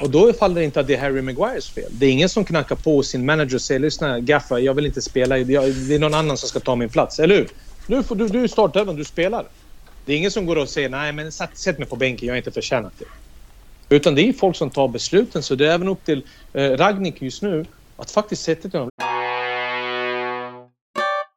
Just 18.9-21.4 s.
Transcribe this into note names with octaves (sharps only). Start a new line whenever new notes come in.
B2 G#5 A#5 D6
C#5 D5 G5